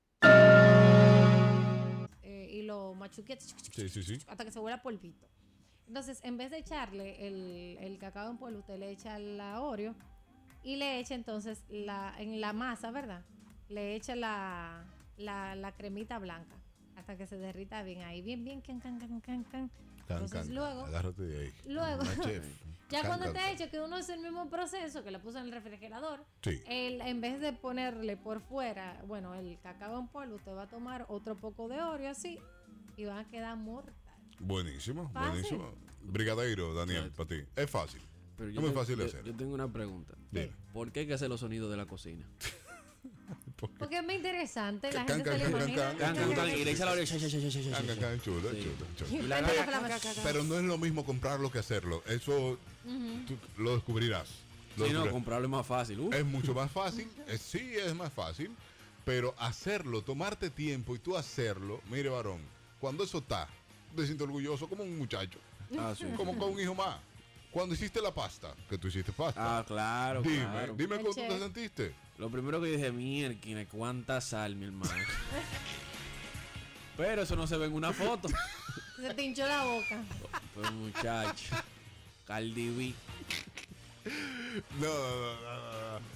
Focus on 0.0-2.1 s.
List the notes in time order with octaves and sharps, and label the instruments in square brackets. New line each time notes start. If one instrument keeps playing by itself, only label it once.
[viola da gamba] B2 F#3 G#3 [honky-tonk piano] D#5 F6 A6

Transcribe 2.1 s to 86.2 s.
eh, y lo machuquea Sí, sí, sí. hasta que se vuelva polvito. Entonces, en vez de echarle el, el cacao en polvo, usted le echa la Oreo y le echa entonces la, en la masa, ¿verdad? Le echa la, la, la cremita blanca hasta que se derrita bien ahí, bien, bien, can, can, can, can, can. Entonces, can, luego, Agárrate de ahí. luego, ya Can, cuando can, está can. hecho, que uno es el mismo proceso que le puso en el refrigerador, Sí. el- en vez de ponerle por fuera, bueno, el cacao en polvo, usted va a tomar otro poco de Oreo así y va a quedar mortal. Buenísimo, Fácil. buenísimo. Brigadeiro, Daniel, para ti. Es fácil. Pero es yo muy tengo- fácil de hacer. Yo tengo una pregunta. ¿Por qué hay que hacer los sonidos de la cocina? Porque es muy interesante, la Can, gente can, se le imagina. y le la chulo, chulo, chulo. Y Y la galleta- flama. Pero no es lo mismo comprarlo que hacerlo. Eso tú lo descubrirás. Lo Sí, no, comprarlo es más fácil. Uf. Es mucho más fácil. eh, sí, es más fácil. Pero hacerlo, tomarte tiempo y tú hacerlo, mire, varón, cuando eso está, te sientes orgulloso como un muchacho. Ah, sí. Como con un hijo más. Cuando hiciste la pasta, que tú hiciste pasta. Ah, claro, dime, claro. dime cómo te sentiste. Lo primero que dije, mierda, cuánta sal, mi hermano. Pero eso no se ve en una foto. Se te hinchó la boca. Pues muchacho. No, no, no, no, no.